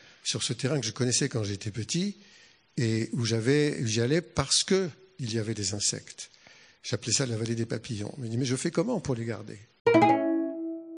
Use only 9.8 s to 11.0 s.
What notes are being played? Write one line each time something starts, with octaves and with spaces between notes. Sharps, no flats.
A#4
E4
G#4
C#4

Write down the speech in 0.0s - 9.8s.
sur ce terrain que je connaissais quand j'étais petit, et où j'y allais parce qu'il y avait des insectes. J'appelais ça la vallée des papillons. Je me dis, mais je fais comment pour les garder